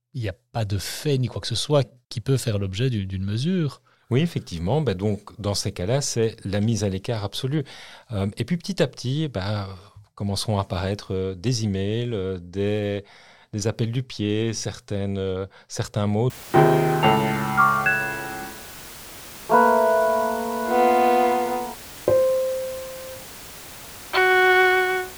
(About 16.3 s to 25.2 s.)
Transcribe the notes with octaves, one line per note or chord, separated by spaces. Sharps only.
D#2 C3 D#3 F4 G#4
C#2 A2 A4 F7
C#6 D6 F6
F#6 G#6 E7
A3 A#3 B4
B3 F4
C5
F#4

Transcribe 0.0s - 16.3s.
il n'y a pas de fait ni quoi que ce soit qui peut faire l'objet d'une mesure. Oui, effectivement. Ben donc, dans ces cas-là, c'est la mise à l'écart absolue. Euh, et puis, petit à petit, ben, commenceront à apparaître des emails, des, des appels du pied, certains mots.